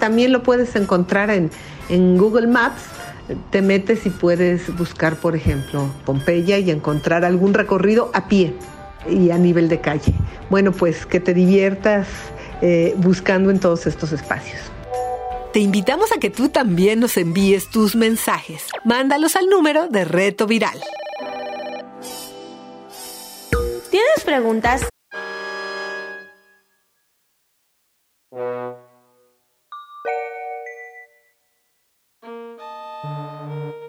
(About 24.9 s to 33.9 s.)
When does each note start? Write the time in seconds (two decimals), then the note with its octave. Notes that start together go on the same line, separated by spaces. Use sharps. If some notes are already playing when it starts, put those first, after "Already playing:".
25.13 F#2 D#3 G3 G#5
28.33 B2
29.72 D6
30.05 A#4 D5 F#5 C#7
30.66 B6
32.22 A#3
32.59 D#5 A5
33.03 D3
33.48 A#4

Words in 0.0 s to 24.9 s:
También lo puedes encontrar en, en Google Maps te metes y puedes buscar, por ejemplo, Pompeya y encontrar algún recorrido a pie y a nivel de calle. Bueno, pues que te diviertas eh, buscando en todos estos espacios. Te invitamos a que tú también nos envíes tus mensajes. Mándalos al número de Reto Viral. ¿Tienes preguntas?